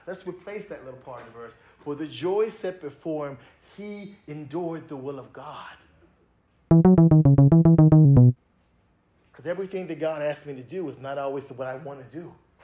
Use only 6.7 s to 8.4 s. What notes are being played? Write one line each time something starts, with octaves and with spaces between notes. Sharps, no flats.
E3
F#3
E3
D#3
C#3
C#3
E3
E3
D#3
D#3
C#3
B2